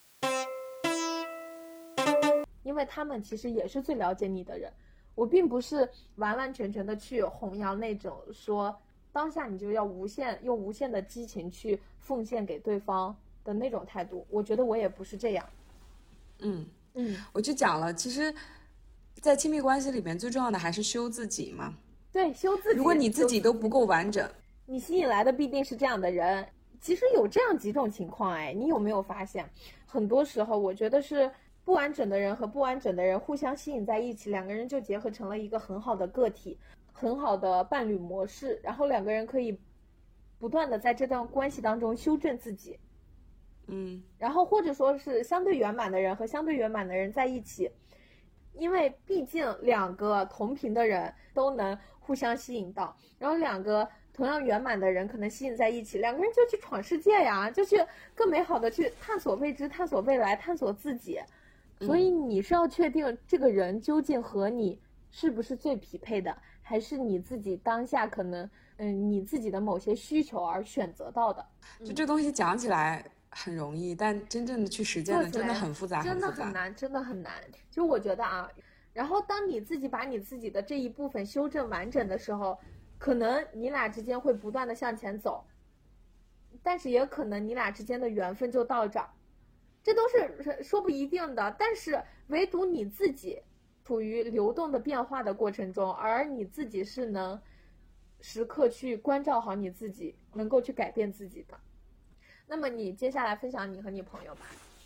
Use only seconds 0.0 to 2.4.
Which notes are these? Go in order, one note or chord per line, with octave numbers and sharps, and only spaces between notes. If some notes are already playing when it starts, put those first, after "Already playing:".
C4
E4
C4
D4
D4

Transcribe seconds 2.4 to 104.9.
因为他们其实也是最了解你的人。我并不是完完全全的去弘扬那种说当下你就要无限用无限的激情去奉献给对方的那种态度。我觉得我也不是这样。嗯嗯，我就讲了，其实。在亲密关系里面，最重要的还是修自己嘛。对，修自己。如果你自己都不够完整，你吸引来的必定是这样的人。其实有这样几种情况，哎，你有没有发现，很多时候我觉得是不完整的人和不完整的人互相吸引在一起，两个人就结合成了一个很好的个体，很好的伴侣模式。然后两个人可以不断的在这段关系当中修正自己。嗯。然后或者说是相对圆满的人和相对圆满的人在一起。因为毕竟两个同频的人都能互相吸引到，然后两个同样圆满的人可能吸引在一起，两个人就去闯世界呀，就去更美好的去探索未知、探索未来、探索自己。所以你是要确定这个人究竟和你是不是最匹配的，还是你自己当下可能嗯你自己的某些需求而选择到的。就这东西讲起来。很容易，但真正的去实践的真的很复杂，真的很难，真的很难。就我觉得啊，然后当你自己把你自己的这一部分修正完整的时候，可能你俩之间会不断的向前走，但是也可能你俩之间的缘分就到这儿，这都是说不一定的。但是唯独你自己处于流动的变化的过程中，而你自己是能时刻去关照好你自己，能够去改变自己的。那么你接下来分享你和你朋友吧。